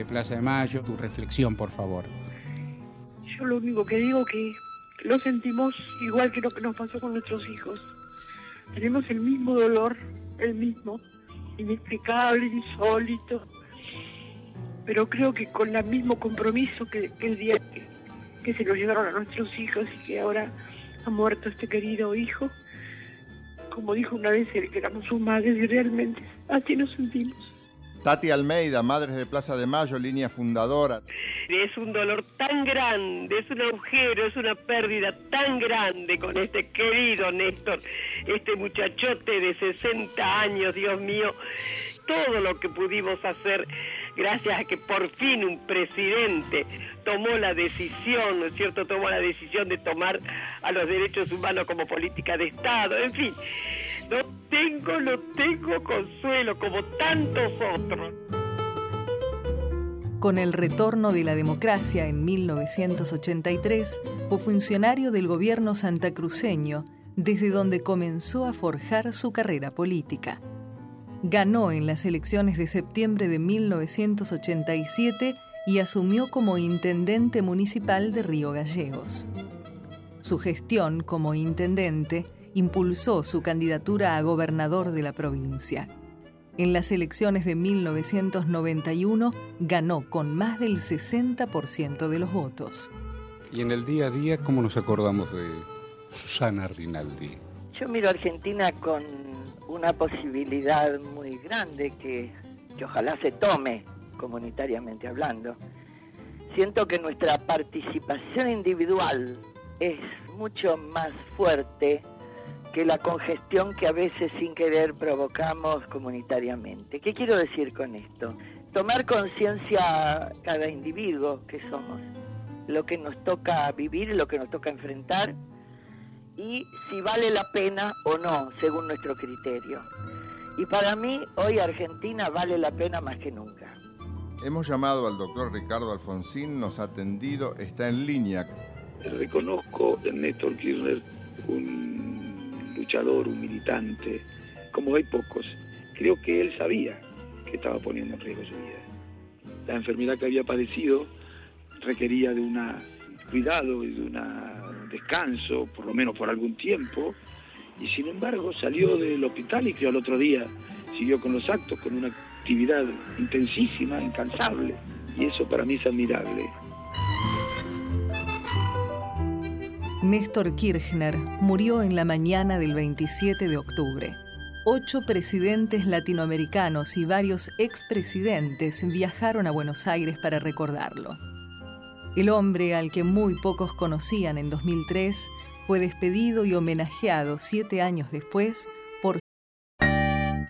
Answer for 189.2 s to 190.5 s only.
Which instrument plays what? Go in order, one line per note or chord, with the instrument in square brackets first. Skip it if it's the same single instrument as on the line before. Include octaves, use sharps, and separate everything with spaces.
[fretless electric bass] D2 [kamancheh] D5 G5 [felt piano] A#6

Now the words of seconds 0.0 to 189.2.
de Plaza de Mayo, tu reflexión, por favor. Yo lo único que digo que lo sentimos igual que lo que nos pasó con nuestros hijos. Tenemos el mismo dolor, el mismo, inexplicable, insólito, pero creo que con el mismo compromiso que, el día que que se nos llevaron a nuestros hijos y que ahora ha muerto este querido hijo. Como dijo una vez él, que éramos sus madres y realmente así nos sentimos. Tati Almeida, Madres de Plaza de Mayo, línea fundadora. Es un dolor tan grande, es un agujero, es una pérdida tan grande con este querido Néstor, este muchachote de 60 años, Dios mío, todo lo que pudimos hacer gracias a que por fin un presidente tomó la decisión, ¿no es cierto? Tomó la decisión de tomar a los derechos humanos como política de Estado, en fin. No tengo, no tengo consuelo como tantos otros. Con el retorno de la democracia en 1983, fue funcionario del gobierno santacruceño, desde donde comenzó a forjar su carrera política ganó en las elecciones de septiembre de 1987 y asumió como intendente municipal de Río Gallegos. Su gestión como intendente impulsó su candidatura a gobernador de la provincia. En las elecciones de 1991 ganó con más del 60% de los votos. Y en el día a día, ¿cómo nos acordamos de Susana Rinaldi? Yo miro a Argentina con una posibilidad muy grande que, ojalá se tome comunitariamente hablando. Siento que nuestra participación individual es mucho más fuerte que la congestión que a veces sin querer provocamos comunitariamente. ¿Qué quiero decir con esto? Tomar conciencia cada individuo que somos, lo que nos toca vivir, lo que nos toca enfrentar y si vale la pena o no, según nuestro criterio. Y para mí, hoy Argentina vale la pena más que nunca. Hemos llamado al doctor Ricardo Alfonsín, nos ha atendido, está en línea. Reconozco en Néstor Kirchner un luchador, un militante, como hay pocos. Creo que él sabía que estaba poniendo en riesgo su vida. La enfermedad que había padecido requería de un cuidado y de una descanso, por lo menos por algún tiempo, y sin embargo salió del hospital y que al otro día siguió con los actos, con una actividad intensísima, incansable, y eso para mí es admirable. Néstor Kirchner murió en la mañana del 27 de octubre. Ocho presidentes latinoamericanos y varios expresidentes viajaron a Buenos Aires para recordarlo. El hombre al que muy pocos conocían en 2003 fue despedido y homenajeado siete años después por